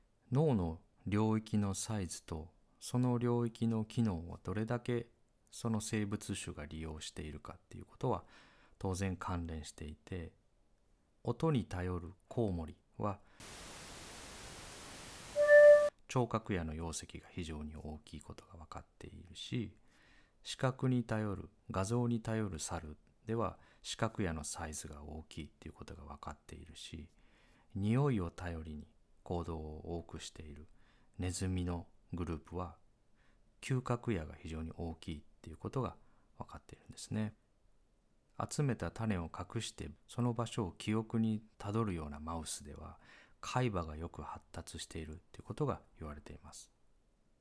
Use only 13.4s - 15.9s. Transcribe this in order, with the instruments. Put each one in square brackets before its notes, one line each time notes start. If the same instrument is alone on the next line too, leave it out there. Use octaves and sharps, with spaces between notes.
[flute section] D5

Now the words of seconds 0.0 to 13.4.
脳の領域のサイズとその領域の機能をどれだけその生物種が利用しているかっていうことは当然関連していて音に頼るコウモリは